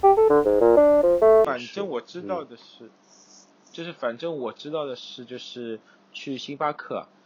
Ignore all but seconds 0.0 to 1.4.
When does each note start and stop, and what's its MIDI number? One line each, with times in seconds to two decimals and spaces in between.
0.03 0.12 67
0.17 0.26 69
0.30 0.39 50
0.45 0.59 44
0.60 0.72 46
0.77 1.01 62
1.03 1.15 53
1.21 1.42 57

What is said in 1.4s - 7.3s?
反正我知道嗯。的是，就是反正我知道的是，就是去星巴克，